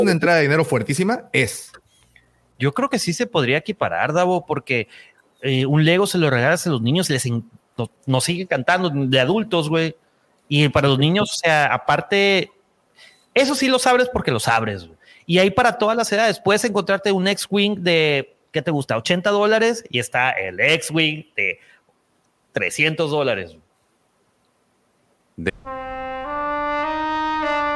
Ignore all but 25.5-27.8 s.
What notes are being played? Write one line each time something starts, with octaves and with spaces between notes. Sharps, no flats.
C4
D4
D#4
D4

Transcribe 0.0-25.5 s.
una entrada de dinero fuertísima, es. Yo creo que sí se podría equiparar, Davo, porque eh, un Lego se lo regalas a los niños les no- nos sigue cantando de adultos, güey. Y para los niños, o sea, aparte, eso sí lo sabes porque lo sabes, güey. Y ahí para todas las edades puedes encontrarte un X-Wing de, ¿qué te gusta? 80 dólares y está el X-Wing de 300 dólares. De